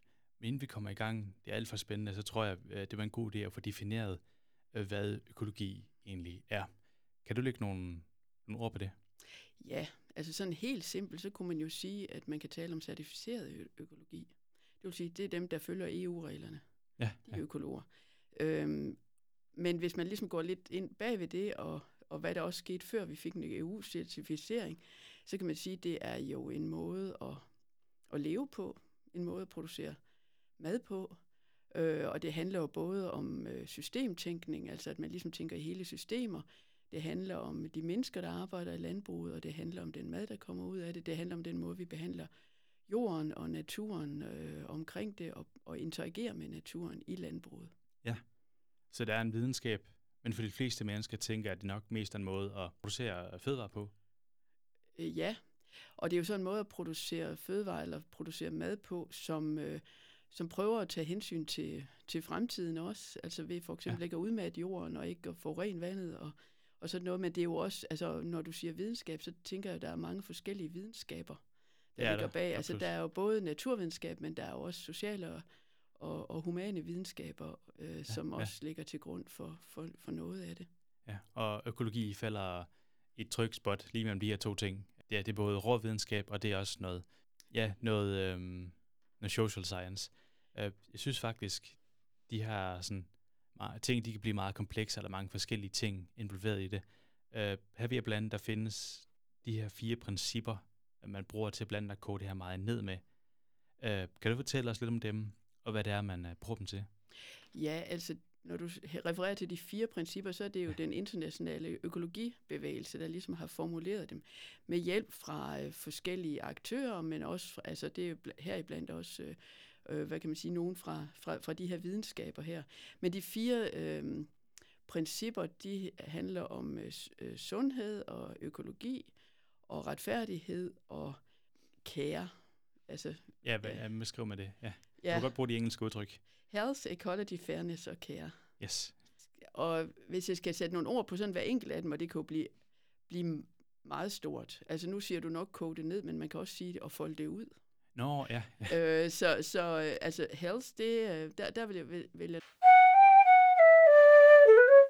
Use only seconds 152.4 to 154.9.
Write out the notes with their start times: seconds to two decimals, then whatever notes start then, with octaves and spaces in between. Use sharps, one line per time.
152.62 F#5
152.93 G5
153.24 F#5
153.55 F#5
153.58 E5
153.86 D5
154.46 A4
154.57 B4
154.68 C#5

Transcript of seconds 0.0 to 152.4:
men inden vi kommer i gang, det er alt for spændende, så tror jeg, øh, det var en god idé at få defineret, øh, hvad økologi egentlig er. Kan du lægge nogle, nogle ord på det? Ja, altså sådan helt simpelt, så kunne man jo sige, at man kan tale om certificeret økologi. Det vil sige, det er dem, der følger EU-reglerne. Ja, de økologer. Øhm, men hvis man ligesom går lidt ind bag ved det, og, og hvad der også skete før vi fik en EU-certificering, så kan man sige, at det er jo en måde at, at leve på, en måde at producere mad på, øh, og det handler jo både om øh, systemtænkning, altså at man ligesom tænker i hele systemer, det handler om de mennesker, der arbejder i landbruget, og det handler om den mad, der kommer ud af det, det handler om den måde, vi behandler jorden og naturen øh, omkring det, og, og interagerer med naturen i landbruget. Så der er en videnskab, men for de fleste mennesker tænker, at det nok mest er en måde at producere fødevarer på. Øh, ja, og det er jo sådan en måde at producere fødevarer eller producere mad på, som, øh, som prøver at tage hensyn til, til fremtiden også. Altså ved for eksempel Ja. ja. ikke at udmatte jorden og ikke at forurene vandet og, og sådan noget. Men det er jo også, altså når du siger videnskab, så tænker jeg, at der er mange forskellige videnskaber, der er ligger der, bag. Altså der er jo både naturvidenskab, men der er jo også sociale og, og, og humane videnskaber, øh, ja, som ja. også ligger til grund for, for, for noget af det. Ja, og økologi falder i et trygt spot lige mellem de her to ting. Ja, det er både rå videnskab, og det er også noget, ja, noget, øhm, noget social science. Øh, jeg synes faktisk, de her sådan, meget, ting, de kan blive meget komplekse, eller mange forskellige ting involveret i det. Øh, her ved at blande, der findes de her fire principper, man bruger til blandt andet at koge det her meget ned med. Øh, kan du fortælle os lidt om dem, og hvad det er, man øh, bruger dem til? Ja, altså når du refererer til de fire principper, så er det jo den internationale økologibevægelse, der ligesom har formuleret dem med hjælp fra øh, forskellige aktører, men også, fra, altså det er jo bl- heriblandt også, øh, øh, hvad kan man sige, nogen fra, fra, fra de her videnskaber her. Men de fire øh, principper, de handler om øh, øh, sundhed og økologi og retfærdighed og kære. Altså, Ja, hvad, ja. hvad skriver man det? Ja. Du ja, kan godt bruge de engelske udtryk. health, ecology, fairness og care. Yes. Og hvis jeg skal sætte nogle ord på sådan hver enkelt af dem, og det kan jo blive, blive meget stort. Altså nu siger du nok koge det ned, men man kan også sige det og folde det ud. Nå, ja. øh, så så øh, altså health, det, øh, der, der vil, jeg, vil, vil jeg